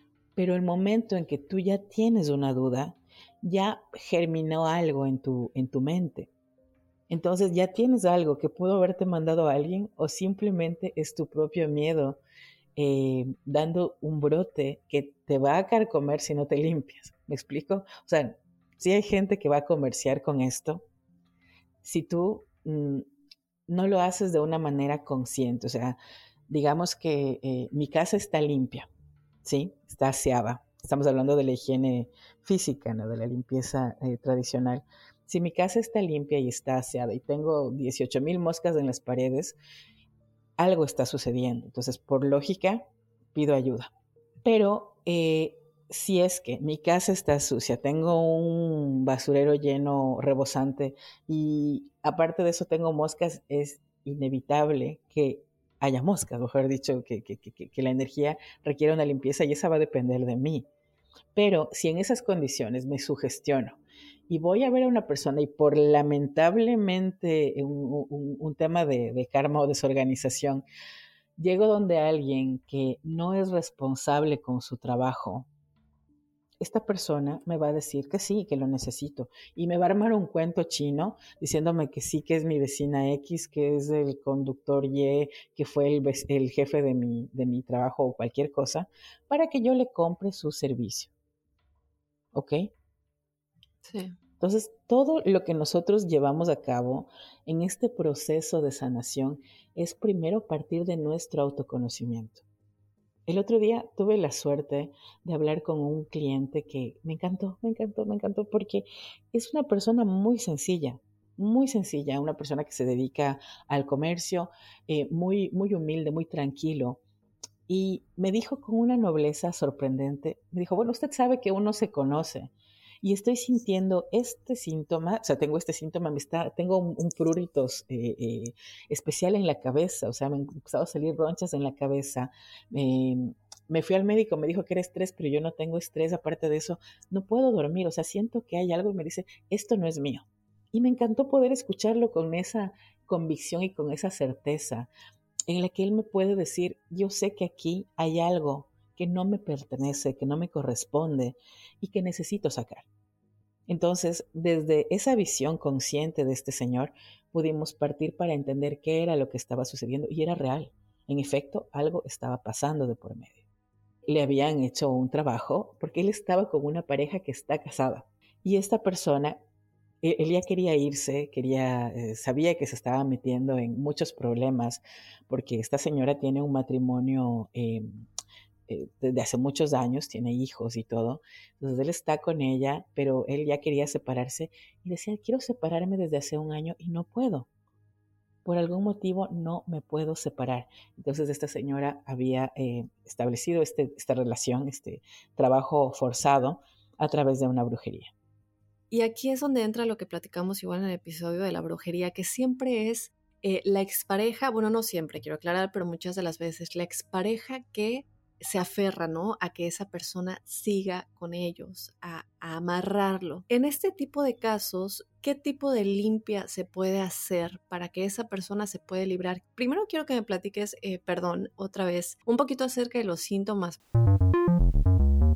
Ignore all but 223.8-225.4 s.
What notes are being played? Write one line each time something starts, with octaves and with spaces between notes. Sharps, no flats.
A#2
G2
F#2
F4
F3
F1
D1
F#2
C#2
D#2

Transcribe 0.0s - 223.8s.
Pero el momento en que tú ya tienes una duda, ya germinó algo en tu, en tu mente. Entonces ya tienes algo que pudo haberte mandado a alguien o simplemente es tu propio miedo eh, dando un brote que te va a carcomer si no te limpias. ¿Me explico? O sea, si hay gente que va a comerciar con esto, si tú mm, no lo haces de una manera consciente, o sea, digamos que eh, mi casa está limpia, ¿sí? Está aseada. Estamos hablando de la higiene física, ¿no? De la limpieza eh, tradicional. Si mi casa está limpia y está aseada y tengo 18 mil moscas en las paredes, algo está sucediendo. Entonces, por lógica, pido ayuda. Pero eh, si es que mi casa está sucia, tengo un basurero lleno, rebosante, y aparte de eso tengo moscas, es inevitable que haya moscas, mejor dicho, que, que, la energía requiere una limpieza y esa va a depender de mí. Pero si en esas condiciones me sugestiono y voy a ver a una persona y por lamentablemente un, tema de, karma o desorganización, llego donde alguien que no es responsable con su trabajo, esta persona me va a decir que sí, que lo necesito. Y me va a armar un cuento chino diciéndome que sí, que es mi vecina X, que es el conductor Y, que fue el, el jefe de mi, de mi trabajo o cualquier cosa, para que yo le compre su servicio. ¿Ok? Entonces, todo lo que nosotros llevamos a cabo en este proceso de sanación es primero partir de nuestro autoconocimiento. El otro día tuve la suerte de hablar con un cliente que me encantó, me encantó, me encantó porque es una persona muy sencilla, muy sencilla, una persona que se dedica al comercio, eh, muy, muy humilde, muy tranquilo. Y me dijo con una nobleza sorprendente, me dijo, bueno, usted sabe que uno se conoce y estoy sintiendo este síntoma, o sea, tengo este síntoma, me está, tengo un, un pruritos eh, eh, especial en la cabeza, o sea, me han empezado a salir ronchas en la cabeza. me fui al médico, me dijo que era estrés, pero yo no tengo estrés, aparte de eso, no puedo dormir, o sea, siento que hay algo y me dice, esto no es mío. Y me encantó poder escucharlo con esa convicción y con esa certeza en la que él me puede decir, yo sé que aquí hay algo que no me pertenece, que no me corresponde y que necesito sacar. Entonces, desde esa visión consciente de este Señor, pudimos partir para entender qué era lo que estaba sucediendo y era real. En efecto, algo estaba pasando de por medio. Le habían hecho un trabajo porque él estaba con una pareja que está casada y esta persona, e-, él ya quería irse, quería, eh, sabía que se estaba metiendo en muchos problemas porque esta señora tiene un matrimonio em, eh, desde hace muchos años, tiene hijos y todo. Entonces él está con ella, pero él ya quería separarse y decía, quiero separarme desde hace un año y no puedo. Por algún motivo no me puedo separar. Entonces esta señora había eh, establecido este, esta relación, este trabajo forzado a través de una brujería. Y aquí es donde entra lo que platicamos igual en el episodio de la brujería, que siempre es eh, la expareja, bueno, no siempre, quiero aclarar, pero muchas de las veces la expareja que se aferra, ¿no? A que esa persona siga con ellos, a, amarrarlo. En este tipo de casos, ¿qué tipo de limpia se puede hacer para que esa persona se pueda librar? Primero quiero que me platiques, eh, perdón, otra vez, un poquito acerca de los síntomas